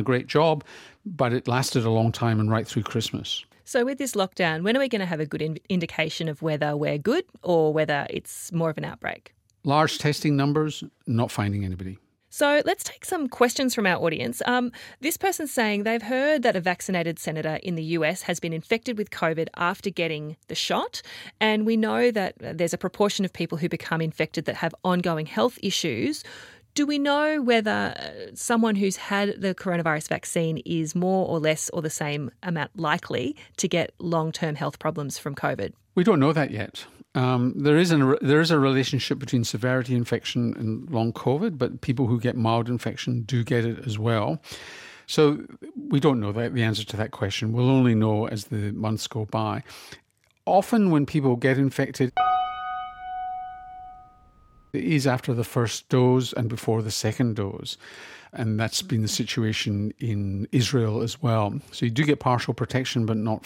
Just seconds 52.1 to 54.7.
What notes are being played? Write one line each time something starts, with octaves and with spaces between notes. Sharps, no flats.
F#5 D#6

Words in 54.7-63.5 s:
it is after the first dose and before the second dose. And that's been the situation in Israel as well. So you do get partial protection, but not